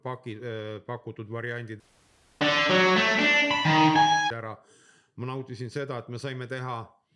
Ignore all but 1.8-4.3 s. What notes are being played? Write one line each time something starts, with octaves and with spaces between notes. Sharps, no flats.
D3
F#3
A3
D4
B5
D#3
G#5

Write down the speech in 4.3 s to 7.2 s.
ära. ma nautisin seda, et me saime teha